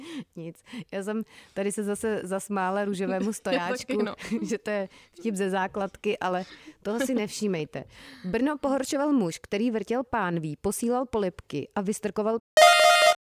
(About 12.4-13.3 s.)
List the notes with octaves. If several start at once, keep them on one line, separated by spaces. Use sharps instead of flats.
D#5 F5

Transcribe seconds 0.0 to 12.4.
Nic. Já jsem tady se zase zasmála růžovému stojáčku, no. že to je vtip ze základky, ale toho si nevšímejte. Brno pohoršoval muž, který vrtěl pánví, posílal polipky a vystrkoval